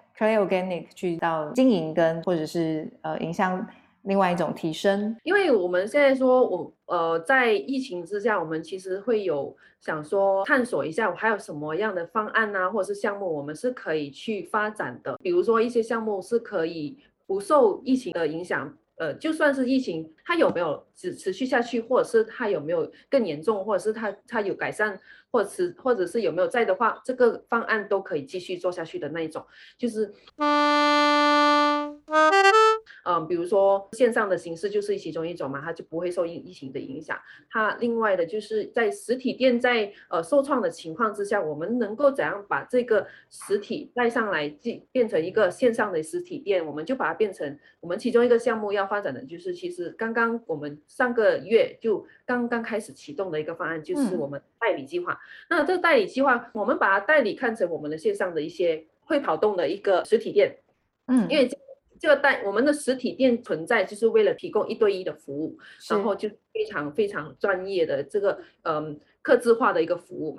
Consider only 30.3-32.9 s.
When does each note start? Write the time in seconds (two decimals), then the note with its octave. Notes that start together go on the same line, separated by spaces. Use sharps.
30.41 D4
32.10 D#4
32.31 G4
32.43 G4
32.52 A4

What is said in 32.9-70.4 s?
嗯，比如说线上的形式就是其中一种嘛，它就不会受疫疫情的影响。它另外的就是在实体店在呃受创的情况之下，我们能够怎样把这个实体带上来，变变成一个线上的实体店，我们就把它变成我们其中一个项目要发展的就是，其实刚刚我们上个。月就刚刚开始启动的一个方案，就是我们代理计划。那这个代理计划，我们把它代理看成我们的线上的一些会跑动的一个实体店。嗯，因为这个代我们的实体店存在就是为了提供一对一的服务，然后就非常非常专业的这个嗯客制化的一个服务。